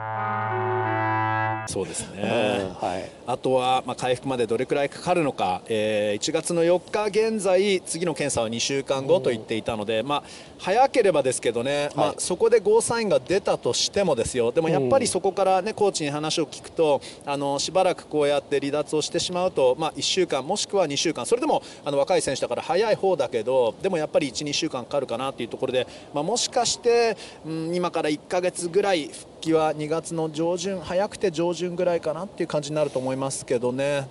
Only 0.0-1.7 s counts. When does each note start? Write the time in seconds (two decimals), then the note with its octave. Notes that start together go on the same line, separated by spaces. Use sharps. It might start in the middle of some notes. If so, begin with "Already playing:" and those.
Already playing: A2
0.15 G#3
0.49 F#4
0.84 E4